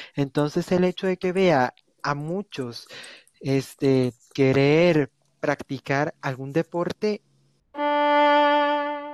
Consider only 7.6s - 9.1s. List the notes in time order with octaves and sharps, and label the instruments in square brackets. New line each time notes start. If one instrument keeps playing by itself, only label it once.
[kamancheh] D4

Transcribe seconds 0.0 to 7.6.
Entonces el hecho de que vea a muchos este querer practicar algún deporte